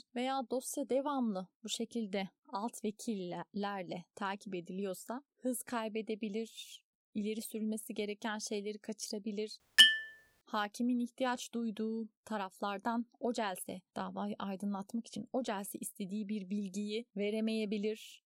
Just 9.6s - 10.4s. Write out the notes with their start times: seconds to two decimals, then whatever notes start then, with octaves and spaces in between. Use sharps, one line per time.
9.78 A6 F#7 G7